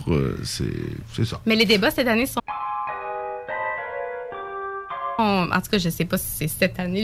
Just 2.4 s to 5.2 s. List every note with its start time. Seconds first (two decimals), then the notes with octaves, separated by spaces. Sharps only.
2.48 G#5 C6 D6 E6
2.87 G4 B4 D#5 G#5
3.49 C5 D#5 A5 B5 C6
3.78 A#4 B4 C#5 F5
4.32 G4 D6
4.90 C#5 F5 C6 D6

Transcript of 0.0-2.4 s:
Euh, C'est ça. Mais les débats cette année sont.